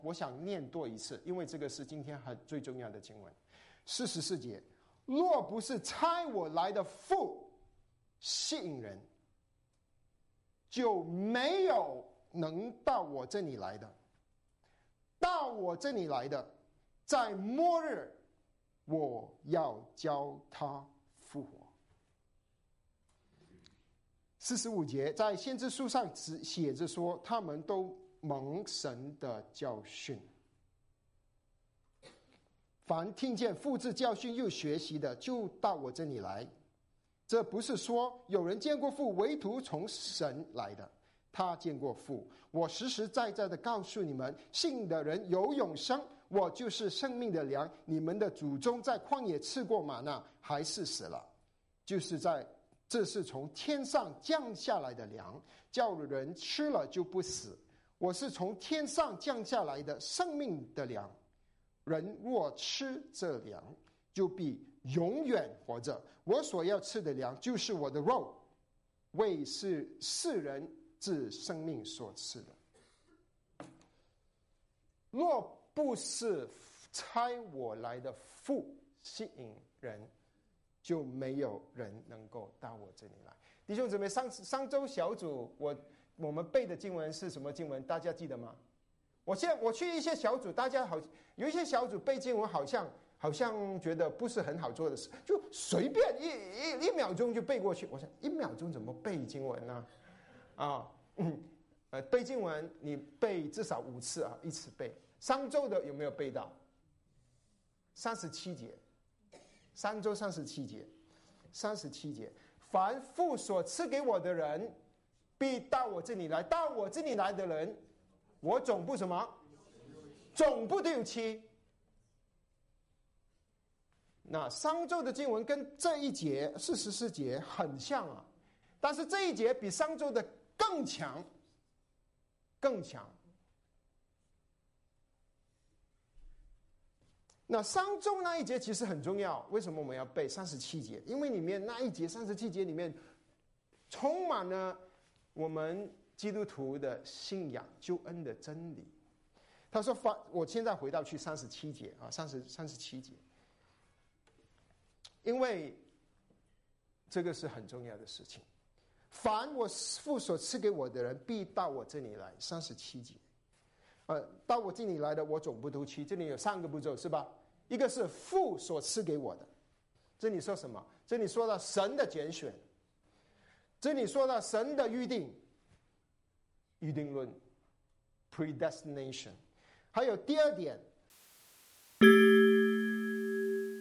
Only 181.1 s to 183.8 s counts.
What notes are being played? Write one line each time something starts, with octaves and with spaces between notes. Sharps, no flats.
A3 G4 G#6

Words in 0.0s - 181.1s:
我想念多一次，因为这个是今天很最重要的经文。四十四节，若不是差我来的父。吸引人，就没有能到我这里来的。到我这里来的，在末日，我要教他复活。四十五节在先知书上只写着说，他们都蒙神的教训。凡听见复制教训又学习的，就到我这里来。这不是说有人见过父，唯独从神来的。他见过父。我实实在在的告诉你们，信的人有永生。我就是生命的粮。你们的祖宗在旷野吃过玛纳，还是死了。就是在这是从天上降下来的粮，叫人吃了就不死。我是从天上降下来的生命的粮。人若吃这粮，就必永远活着。我所要吃的粮，就是我的肉，为是世人自生命所赐的。若不是差我来的父吸引人，就没有人能够到我这里来。弟兄姊妹，上上周小组我我们背的经文是什么经文？大家记得吗？我现在我去一些小组，大家好，有一些小组背经文好像。好像觉得不是很好做的事，就随便一一一秒钟就背过去。我想一秒钟怎么背经文呢？啊呃，背经文你背至少五次啊，一次背。商周的有没有背到？三十七节，商周三十七节，三十七节。凡父所赐给我的人，必到我这里来；到我这里来的人，我总不什么，总不丢弃。那商周的经文跟这一节四十四节很像啊，但是这一节比商周的更强，更强。那上周那一节其实很重要，为什么我们要背三十七节？因为里面那一节三十七节里面充满了我们基督徒的信仰救恩的真理。他说：“发我现在回到去三十七节啊，三十三十七节，因为这个是很重要的事情。凡我父所赐给我的人，必到我这里来。三十七节，呃，到我这里来的，我总不丢弃。这里有三个步骤，是吧？一个是父所赐给我的，这里说什么？这里说到神的拣选，这里说到神的预定，预定论 （predestination）。还有第二点，